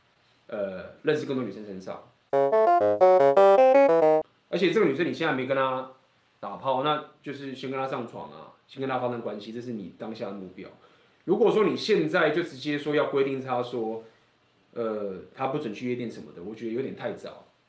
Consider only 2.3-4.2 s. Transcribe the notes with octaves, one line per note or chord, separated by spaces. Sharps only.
C#3
A3
F4
G#2
F#3
C#3
G3
C4
C#4
E3
D#3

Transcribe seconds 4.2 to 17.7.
而且这个女生你现在没跟她打炮，那就是先跟他上床啊。先跟他发生关系，这是你当下的目标。如果说你现在就直接说要规定他说，呃，他不准去夜店什么的，我觉得有点太早